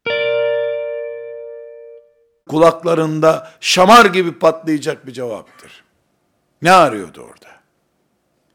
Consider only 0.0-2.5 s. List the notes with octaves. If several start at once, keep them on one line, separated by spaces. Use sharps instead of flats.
A#4 D5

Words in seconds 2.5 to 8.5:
kulaklarında şamar gibi patlayacak bir cevaptır. Ne arıyordu orada?